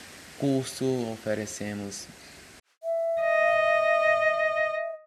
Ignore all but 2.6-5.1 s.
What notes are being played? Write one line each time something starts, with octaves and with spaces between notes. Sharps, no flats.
E5
D#5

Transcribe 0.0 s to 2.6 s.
curso, oferecemos